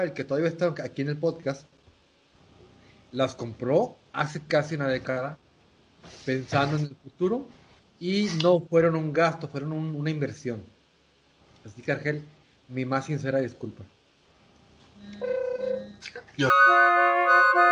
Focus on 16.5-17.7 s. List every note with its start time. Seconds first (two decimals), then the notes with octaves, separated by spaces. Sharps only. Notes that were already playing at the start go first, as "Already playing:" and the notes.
Already playing: C#5 D#6 F#6
16.66 F4
16.96 C#5
17.25 C5 D#6 F#6
17.54 F4 D#6 F#6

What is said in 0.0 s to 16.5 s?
el que todavía está aquí en el podcast, las compró hace casi una década pensando en el futuro y no fueron un gasto, fueron un- una inversión. Así que Argel, mi más sincera disculpa. Yo